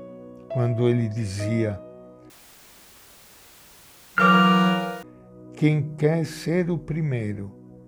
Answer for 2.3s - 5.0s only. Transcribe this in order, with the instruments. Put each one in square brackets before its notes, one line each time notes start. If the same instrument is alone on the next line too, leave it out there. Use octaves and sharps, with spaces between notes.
[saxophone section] E3 A#4 F5 [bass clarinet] F#3 [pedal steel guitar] D6 F6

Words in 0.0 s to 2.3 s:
quando ele dizia: